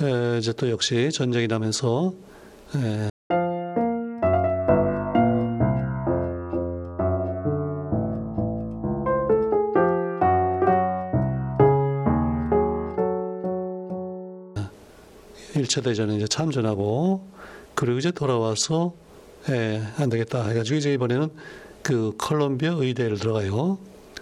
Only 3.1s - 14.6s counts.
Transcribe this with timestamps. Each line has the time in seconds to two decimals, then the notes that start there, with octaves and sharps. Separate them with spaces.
3.30 F3 F5
3.76 A#3
4.22 F#2 E5
4.33 F5
4.44 E5
4.68 G1 E5
5.15 A#2 F5
5.60 C2
6.07 F2
6.53 F2
6.99 F#2 E5
7.45 D3
7.92 A1
8.37 A1
8.83 C#2
9.06 C5
9.29 A3 A4
9.52 G#4
9.75 F3 G4
10.21 F#2 F#4
10.62 G4
10.67 F#3 F#4
11.13 C2
11.59 C#3 G#4
12.06 D#2
12.52 F#3 G#4
12.98 F#3 A4
13.44 F#3
13.90 F#3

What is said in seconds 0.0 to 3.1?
이제 또 역시 전쟁이 나면서